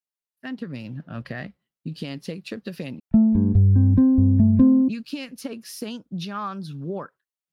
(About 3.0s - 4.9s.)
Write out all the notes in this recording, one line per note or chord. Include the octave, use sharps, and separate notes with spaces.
A3
G2
G2
C4
C4
G2
A3
C4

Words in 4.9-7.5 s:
You can't take St. John's wort.